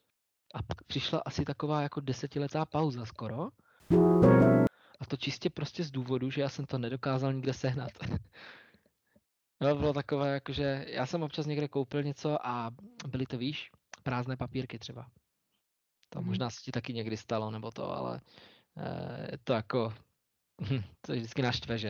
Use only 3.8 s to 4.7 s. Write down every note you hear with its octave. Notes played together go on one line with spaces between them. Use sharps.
F3 E4 F#4 G#4
B2 G3 C4 A#4 C5 C#5
D4 E5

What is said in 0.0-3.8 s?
a pak přišla asi taková jako desetiletá pauza skoro,